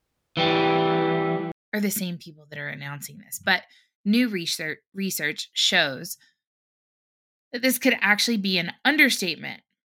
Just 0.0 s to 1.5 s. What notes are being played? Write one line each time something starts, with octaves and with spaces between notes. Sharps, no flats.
E3 G3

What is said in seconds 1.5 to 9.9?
are the same people that are announcing this. But new research, research shows that this could actually be an understatement.